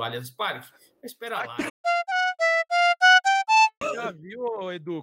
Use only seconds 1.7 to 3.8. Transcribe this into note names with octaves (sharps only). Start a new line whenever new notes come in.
F5
G5
F#5
E5
F5
F#5
G5
A5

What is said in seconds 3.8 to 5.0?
Já viu, Edu?